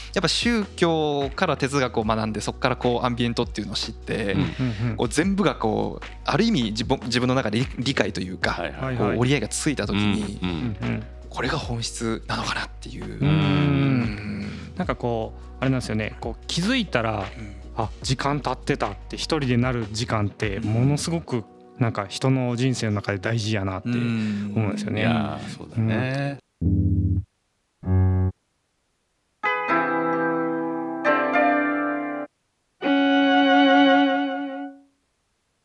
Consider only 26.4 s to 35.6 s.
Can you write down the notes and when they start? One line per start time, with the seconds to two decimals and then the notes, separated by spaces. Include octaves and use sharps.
26.62 E2 G2
27.85 F#2
29.43 G#4 B4
29.68 C3 E3 E4
30.13 G4
31.05 D3 C4 G4 D5
31.33 D5 F5
32.82 C#4 F#5